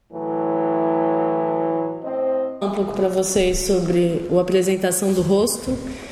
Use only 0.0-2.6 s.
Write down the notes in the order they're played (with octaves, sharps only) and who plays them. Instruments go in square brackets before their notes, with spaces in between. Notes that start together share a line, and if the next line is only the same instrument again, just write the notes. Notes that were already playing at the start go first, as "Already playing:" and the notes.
[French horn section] A2 E3 F#3 A3
A2 C4 C5 D#5